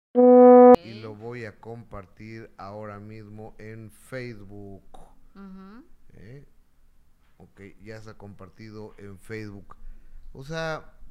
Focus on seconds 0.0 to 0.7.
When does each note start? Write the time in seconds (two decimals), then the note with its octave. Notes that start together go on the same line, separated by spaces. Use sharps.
0.17 B3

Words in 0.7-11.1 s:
y lo voy a compartir ahora mismo en Facebook. ¿eh? Ok, ya se ha compartido en Facebook. O sea,